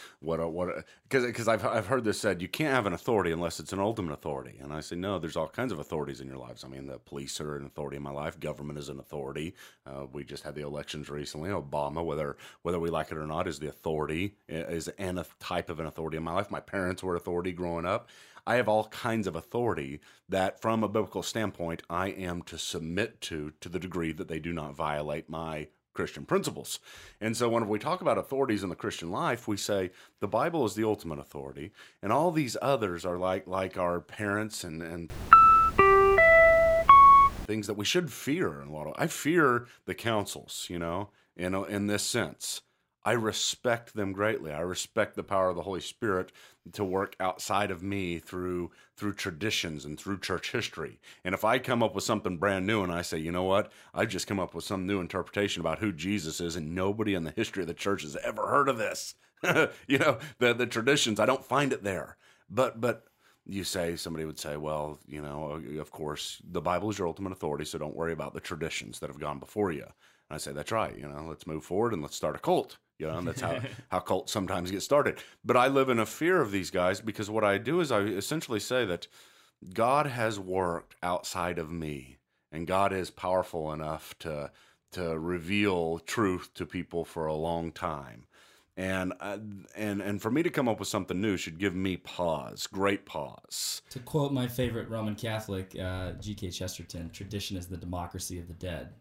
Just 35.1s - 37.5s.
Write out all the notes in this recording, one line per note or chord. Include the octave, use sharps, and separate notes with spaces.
E6
G4
E5
C#6